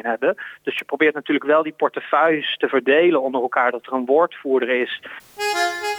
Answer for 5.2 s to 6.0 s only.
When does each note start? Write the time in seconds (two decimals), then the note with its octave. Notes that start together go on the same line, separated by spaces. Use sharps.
5.39 G#4
5.54 F4
5.83 G#4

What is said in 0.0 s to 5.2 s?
hebben. Dus je probeert natuurlijk wel die portefeuilles te verdelen onder elkaar. Dat er een woordvoerder is